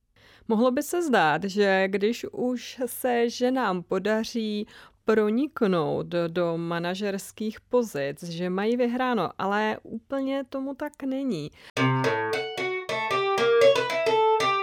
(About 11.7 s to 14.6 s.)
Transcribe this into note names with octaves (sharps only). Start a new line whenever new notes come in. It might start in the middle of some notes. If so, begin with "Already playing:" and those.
C3
A2
F#5
F#4
A3
G4
A#3
C#5
B4
E4
A4
G4